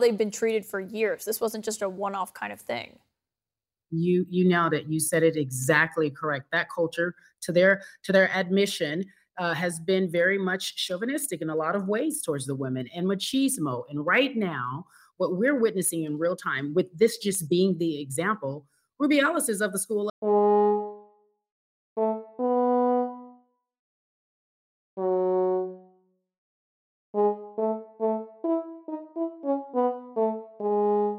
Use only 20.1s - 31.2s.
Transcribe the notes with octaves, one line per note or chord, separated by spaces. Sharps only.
G#3
A3
B3
F#3
G#3
A3
A3
E4
D#4
E4
C#4
B3
A3
G#3